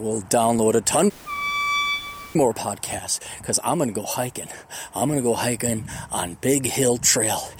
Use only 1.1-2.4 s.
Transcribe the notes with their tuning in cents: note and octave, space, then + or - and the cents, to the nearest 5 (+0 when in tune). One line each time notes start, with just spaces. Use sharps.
D6 -30